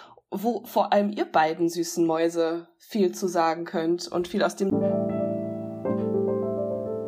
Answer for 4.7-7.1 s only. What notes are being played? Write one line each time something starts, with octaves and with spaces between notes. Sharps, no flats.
A2 E3 G3 A4
D5
E5
E5
D5
A2 G3 C5
A4
G4
C5
E5
D5
C5
A4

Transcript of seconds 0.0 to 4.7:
wo vor allem ihr beiden süßen Mäuse viel zu sagen könnt und viel aus dem